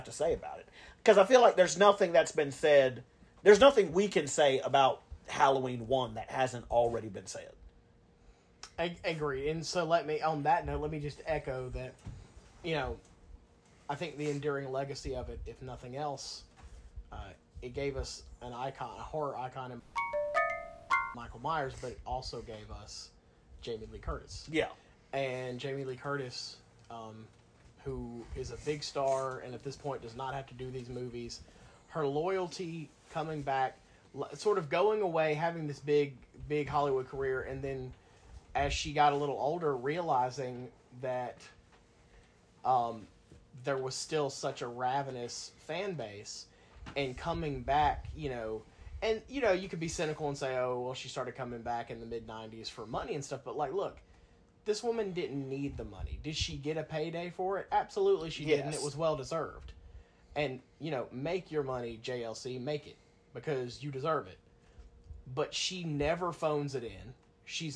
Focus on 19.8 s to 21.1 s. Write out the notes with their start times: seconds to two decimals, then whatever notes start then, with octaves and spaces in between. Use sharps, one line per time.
19.96 A#5 C#6 C#7
20.13 D5
20.35 E5 F5 D#6 A6 C#7
20.50 C7
20.90 A#5 C6 C#6 F6 F#6 C7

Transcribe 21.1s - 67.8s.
Michael Myers, but it also gave us Jamie Lee Curtis. Yeah. And Jamie Lee Curtis, um, who is a big star and at this point does not have to do these movies, her loyalty coming back, sort of going away, having this big, big Hollywood career, and then as she got a little older, realizing that um, there was still such a ravenous fan base, and coming back, you know, and you know, you could be cynical and say, "Oh, well, she started coming back in the mid '90s for money and stuff," but like, look. This woman didn't need the money. Did she get a payday for it? Absolutely, she did, and it was well deserved. And you know, make your money, JLC, make it because you deserve it but she never phones it in. She's